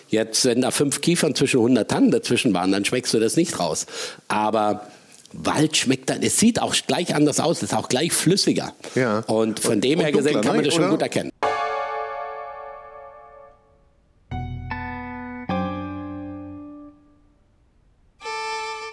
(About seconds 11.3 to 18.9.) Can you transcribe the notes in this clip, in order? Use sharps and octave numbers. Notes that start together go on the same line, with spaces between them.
A4 C#5 D5 F5 F#5 G#5
F1 B2 F#5
B3 A5
F#2 D4 C5 G5 G#5 D6
A4 D6